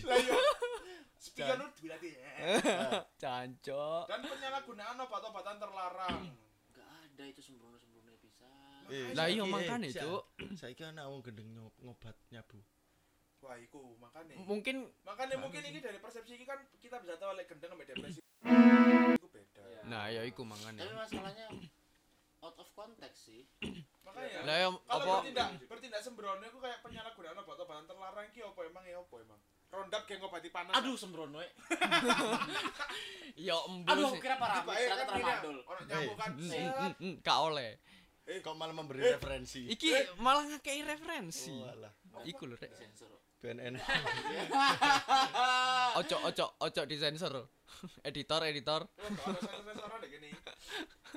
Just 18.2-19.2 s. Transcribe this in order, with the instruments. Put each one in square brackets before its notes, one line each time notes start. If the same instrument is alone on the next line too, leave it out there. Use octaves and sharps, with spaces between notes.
[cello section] A#3 B3 E4